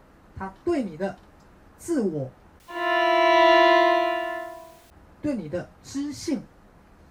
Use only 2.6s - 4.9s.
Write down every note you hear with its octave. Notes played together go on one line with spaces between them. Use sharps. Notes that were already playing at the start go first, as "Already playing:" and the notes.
E4 F4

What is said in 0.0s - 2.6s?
它对你的自我、